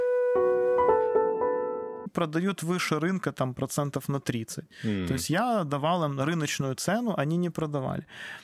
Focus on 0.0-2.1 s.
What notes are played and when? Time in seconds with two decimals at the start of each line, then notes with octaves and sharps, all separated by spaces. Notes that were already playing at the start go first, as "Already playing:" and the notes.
Already playing: B4
0.35 F#4 F#5
0.78 B5
0.88 A4 A5
1.15 A4 A5
1.41 B4 B5